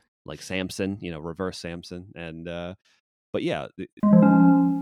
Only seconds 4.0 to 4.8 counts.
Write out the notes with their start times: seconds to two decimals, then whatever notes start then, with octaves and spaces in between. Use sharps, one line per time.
4.03 G#3
4.13 F3
4.22 C#4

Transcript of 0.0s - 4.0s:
like Samson you know reverse Samson and uh but yeah